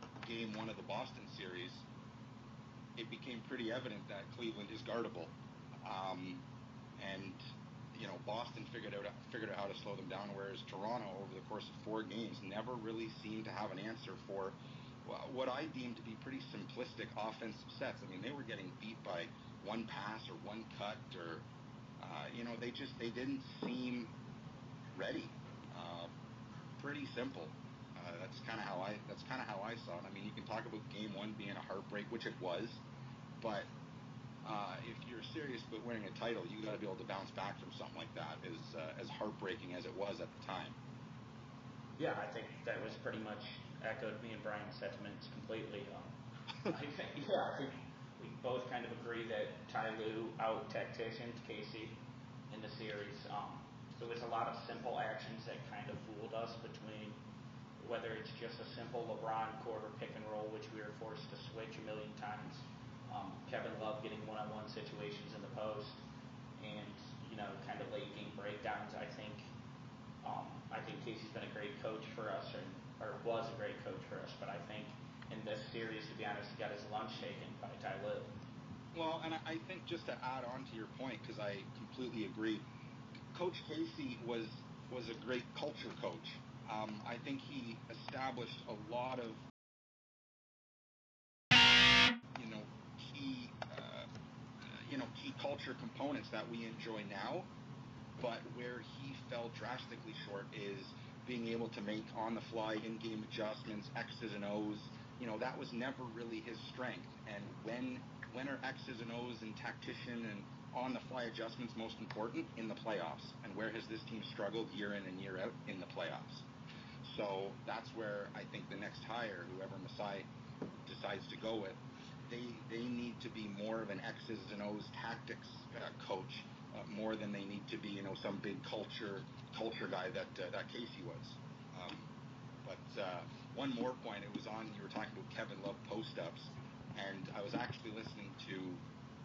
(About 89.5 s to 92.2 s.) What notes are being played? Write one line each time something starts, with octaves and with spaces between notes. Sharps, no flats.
B3 A#5